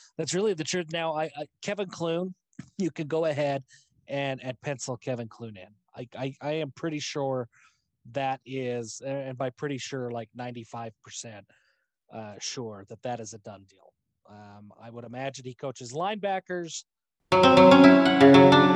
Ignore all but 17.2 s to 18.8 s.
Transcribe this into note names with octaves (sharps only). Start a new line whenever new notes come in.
F#3
C4
F#3
C#4
E4
F#5
C#3
F#3
D4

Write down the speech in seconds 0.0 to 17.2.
that's really the truth. Now, I, I Kevin Clune, you can go ahead and and pencil Kevin Clune in. I, I, I am pretty sure that is, and by pretty sure, like ninety five percent uh, sure that that is a done deal. Um, I would imagine he coaches linebackers,